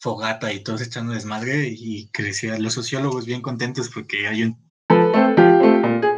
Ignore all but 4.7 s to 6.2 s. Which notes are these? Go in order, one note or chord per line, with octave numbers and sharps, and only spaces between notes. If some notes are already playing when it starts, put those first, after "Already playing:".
F3 A4 B4
A3 C4
F3 F4 G4
A3 C4
A#2
G#4